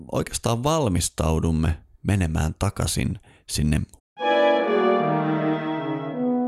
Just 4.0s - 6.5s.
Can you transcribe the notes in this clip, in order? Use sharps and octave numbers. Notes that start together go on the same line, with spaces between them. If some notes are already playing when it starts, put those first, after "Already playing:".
A#3 C#4 E4 B4 D5 G#5
G3 A3 A#3 F#4 G#4 D5
D#3 E5
C#3
B3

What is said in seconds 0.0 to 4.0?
oikeastaan valmistaudumme menemään takaisin sinne